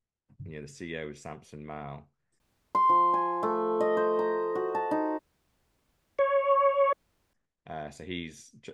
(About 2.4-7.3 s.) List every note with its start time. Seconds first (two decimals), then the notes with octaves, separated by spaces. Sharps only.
2.75 C6
2.89 F3
3.13 G#5
3.43 A3
3.80 D#5
3.97 C5
4.19 A#5
4.55 F#4
4.75 A5
4.91 D#4
6.19 C#5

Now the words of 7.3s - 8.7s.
Uh, so he's